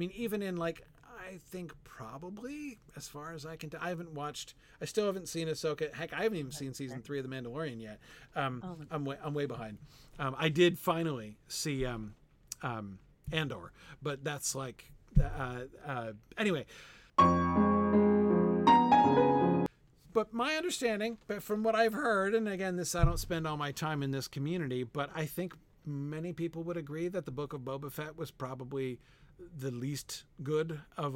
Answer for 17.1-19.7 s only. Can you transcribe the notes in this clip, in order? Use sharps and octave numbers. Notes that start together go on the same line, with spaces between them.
F2 C#6
G#3
G#3
F3
B3 A#5
G#5
C#3
B4
F3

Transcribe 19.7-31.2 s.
But my understanding, but from what I've heard, and again, this I don't spend all my time in this community, but I think many people would agree that the Book of Boba Fett was probably the least good of